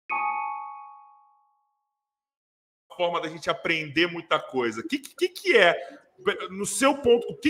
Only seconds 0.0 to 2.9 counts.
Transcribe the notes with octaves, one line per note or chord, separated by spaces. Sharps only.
G#5 A5 C#6 D#6 C#7 D#7